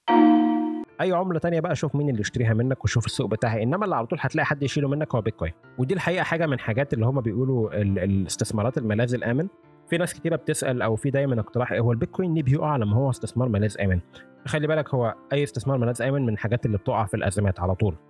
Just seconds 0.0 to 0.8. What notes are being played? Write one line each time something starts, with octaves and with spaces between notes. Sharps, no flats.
A#3 D#4 F4 F5 A#5